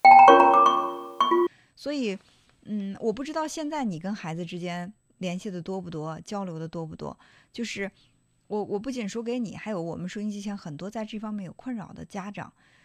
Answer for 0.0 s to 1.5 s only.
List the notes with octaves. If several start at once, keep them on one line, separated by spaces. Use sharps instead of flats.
G5
A5
A#5
C#4 F4 A#4 C#5 C#6
A#5
D6
C#6
C#6
F4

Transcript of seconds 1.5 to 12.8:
所以，嗯，我不知道现在你跟孩子之间联系的多不多，交流的多不多。就是我我不仅说给你，还有我们收音机前很多在这方面有困扰的家长，